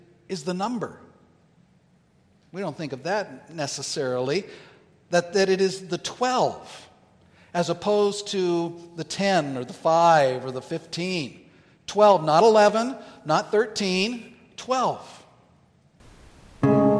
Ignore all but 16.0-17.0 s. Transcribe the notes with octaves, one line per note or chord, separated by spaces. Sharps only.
C#3 G#3 A3